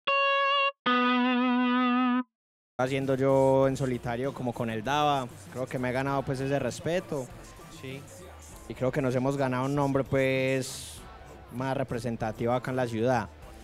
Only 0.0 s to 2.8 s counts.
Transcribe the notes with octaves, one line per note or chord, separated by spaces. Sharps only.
C#5
B3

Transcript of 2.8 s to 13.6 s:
haciendo yo en solitario como con el Dava. Creo que me he ganado pues ese respeto. Sí. Y creo que nos hemos ganado un nombre pues más representativo acá en la ciudad.